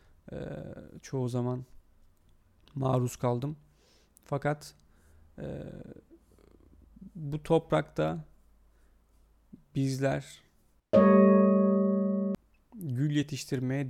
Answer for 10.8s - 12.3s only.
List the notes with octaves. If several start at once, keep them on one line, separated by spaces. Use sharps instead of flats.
G3 A3 A#4 C#5 D#5